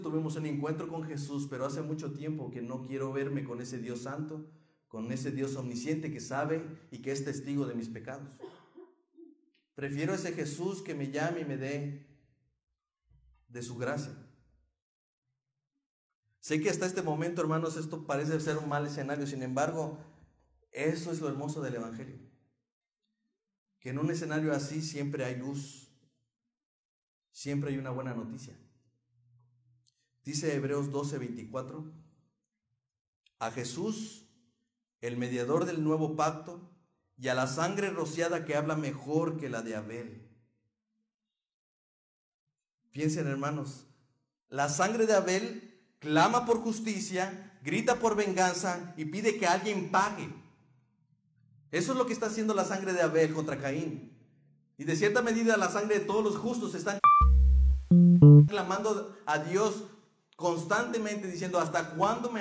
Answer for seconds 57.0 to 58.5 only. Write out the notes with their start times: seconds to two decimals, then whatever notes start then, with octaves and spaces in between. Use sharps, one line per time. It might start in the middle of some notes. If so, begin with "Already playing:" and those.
57.04 D6
57.21 C2
57.91 F3
58.22 D3